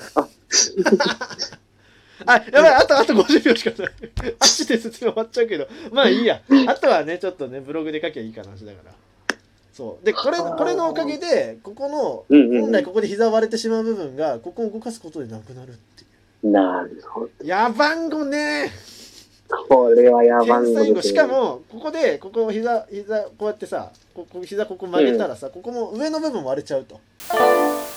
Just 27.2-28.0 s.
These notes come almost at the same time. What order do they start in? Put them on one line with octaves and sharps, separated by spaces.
F4 A3 D5 B3 D4